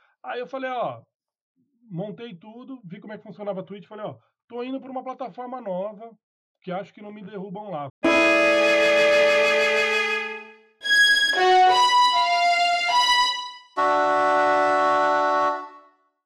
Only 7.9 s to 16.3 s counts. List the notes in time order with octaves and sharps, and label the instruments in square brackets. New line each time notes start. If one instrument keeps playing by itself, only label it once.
[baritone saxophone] A3 [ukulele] E4 [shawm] G#4 [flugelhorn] D5
[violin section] G#6
F#4
B5
F5
B5
[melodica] D4 F#4 E5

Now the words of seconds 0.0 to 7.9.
Aí eu falei, ó, montei tudo, vi como é que funcionava a Twitch, falei, ó, tô indo para uma plataforma nova, que acho que não me derrubam lá.